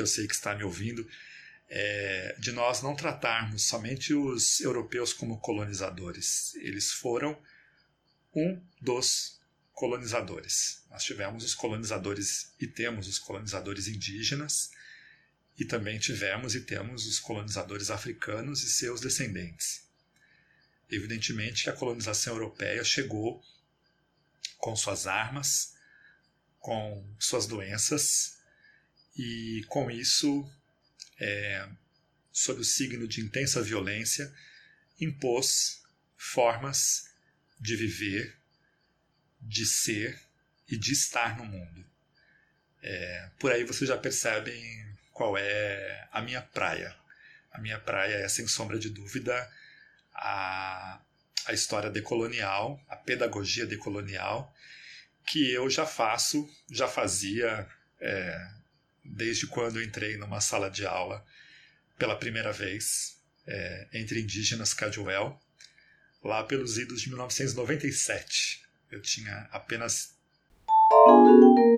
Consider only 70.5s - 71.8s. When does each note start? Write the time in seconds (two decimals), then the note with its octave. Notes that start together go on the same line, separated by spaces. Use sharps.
70.68 A5
70.91 A4 D5 E5 F5 A#5 C6
71.06 B3 D4 F4 G#4 G#5
71.25 B3 C#4 F#4 G#4 A4
71.42 G5
71.57 A#3 A#4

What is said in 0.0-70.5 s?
eu sei que está me ouvindo, é, de nós não tratarmos somente os europeus como colonizadores. Eles foram um dos colonizadores. Nós tivemos os colonizadores e temos os colonizadores indígenas, e também tivemos e temos os colonizadores africanos e seus descendentes. Evidentemente que a colonização europeia chegou com suas armas, com suas doenças, e com isso, é, sob o signo de intensa violência, impôs formas de viver, de ser e de estar no mundo. É, por aí vocês já percebem qual é a minha praia. A minha praia é, sem sombra de dúvida, a, a história decolonial, a pedagogia decolonial, que eu já faço, já fazia é, desde quando entrei numa sala de aula pela primeira vez é, entre indígenas Cajuel, lá pelos idos de 1997. Eu tinha apenas